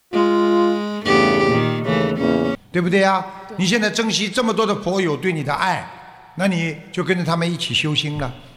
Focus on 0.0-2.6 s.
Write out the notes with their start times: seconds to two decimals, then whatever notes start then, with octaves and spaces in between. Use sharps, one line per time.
0.13 G#3 F4
1.05 E2 G2 C#3 A3 B3 G4
1.47 A#2 D#3
1.85 D#2 C#3 E3 A3
2.16 E2 A#2 C#3 A#3 C#4